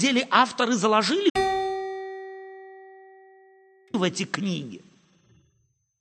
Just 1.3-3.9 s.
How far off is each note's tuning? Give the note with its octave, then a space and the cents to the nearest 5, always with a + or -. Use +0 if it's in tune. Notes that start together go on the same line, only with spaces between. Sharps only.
G4 -40 D6 +20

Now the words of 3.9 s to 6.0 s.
в эти книги.